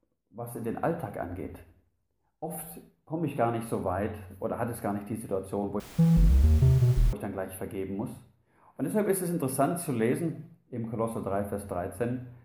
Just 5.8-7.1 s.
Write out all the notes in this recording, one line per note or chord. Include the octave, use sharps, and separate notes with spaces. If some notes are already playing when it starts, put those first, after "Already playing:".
E3
F#1
C2
D#2
C3
B2
D#1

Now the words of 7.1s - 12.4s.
ich dann gleich vergeben muss. Und deshalb ist es interessant zu lesen im Kolosser 3, Vers 13,